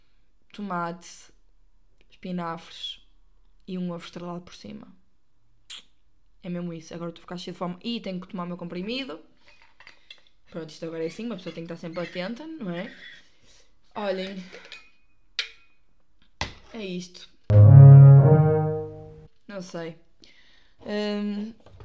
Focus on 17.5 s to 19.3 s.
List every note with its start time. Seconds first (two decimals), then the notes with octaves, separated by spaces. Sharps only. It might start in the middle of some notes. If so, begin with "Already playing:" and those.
Already playing: G#2
17.64 C#3
18.22 D#3